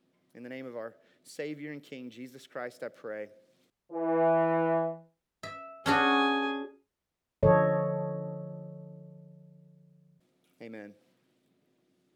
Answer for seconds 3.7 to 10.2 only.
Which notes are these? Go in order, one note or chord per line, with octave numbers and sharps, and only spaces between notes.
E3
E5
C#4 D4 F#4 G#4 G#5
D3 F3 A4 C#5 D#5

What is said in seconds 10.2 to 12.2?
Amen.